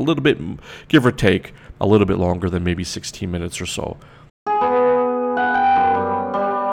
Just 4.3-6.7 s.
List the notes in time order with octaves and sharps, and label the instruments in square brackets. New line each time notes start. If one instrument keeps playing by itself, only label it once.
[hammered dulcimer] G#4
B3
F#5
G5
F#2
G3
G3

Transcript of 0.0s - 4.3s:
little bit, give or take, a little bit longer than maybe 16 minutes or so.